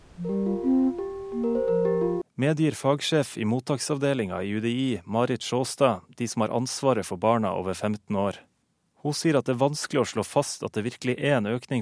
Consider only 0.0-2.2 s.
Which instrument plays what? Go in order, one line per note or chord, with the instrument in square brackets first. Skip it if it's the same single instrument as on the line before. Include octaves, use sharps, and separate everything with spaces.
[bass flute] F3
[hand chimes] A#4
[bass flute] G3 [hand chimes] G4
[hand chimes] F4
[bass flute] C4 [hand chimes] F4
[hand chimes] G4
[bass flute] A#3 [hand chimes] G4
[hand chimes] A#4
C5
[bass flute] F3 [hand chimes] A#4
[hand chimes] G4
F4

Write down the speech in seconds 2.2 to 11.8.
Medgir fagsjef i mottaksavdelinga i UDI, Marit Sjåstad, de som har ansvaret for barna over 15 år. Hun sier at det er vanskelig å slå fast at det virkelig er en økning